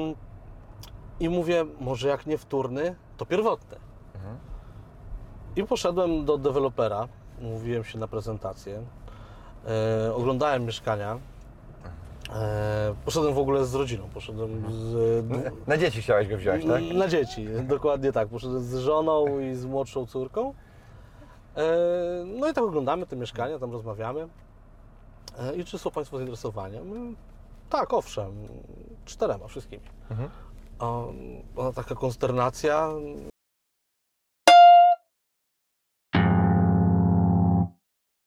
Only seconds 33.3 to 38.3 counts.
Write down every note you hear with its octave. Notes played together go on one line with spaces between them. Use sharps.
F5
F2 G#2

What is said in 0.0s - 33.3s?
I mówię, może jak nie wtórny, to pierwotny. I poszedłem do dewelopera, umówiłem się na prezentację, e, oglądałem mieszkania. E, poszedłem w ogóle z rodziną, poszedłem z dwu- Na dzieci chciałeś go wziąć, tak? na dzieci, dokładnie tak. Poszedłem z żoną i z młodszą córką. E, No i tak oglądamy te mieszkania, tam rozmawiamy. E, I czy są Państwo zainteresowani? Tak, owszem, czterema, wszystkimi. A ona taka konsternacja,